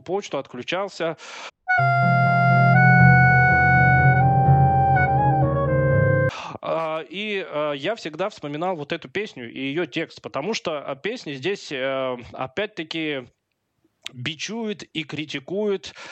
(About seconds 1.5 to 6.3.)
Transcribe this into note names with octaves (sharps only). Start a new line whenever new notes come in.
F#5
C3 F5
F3 G#3
C3
F3 G#3
E1 F#5
E2 C3 F3
E1
E2 C3 F3
G1
F2 C#3
F#5
G1 G5
F2 C#3
F1
D#2 C#3 F#5
G5
F1 G#5
G5
D#2 C#3 C#5
C#5
G#1 C5
G#2 E3